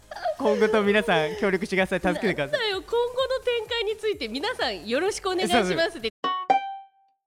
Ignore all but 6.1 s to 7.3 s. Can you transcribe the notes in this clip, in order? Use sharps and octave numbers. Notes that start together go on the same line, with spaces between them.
F#4
G5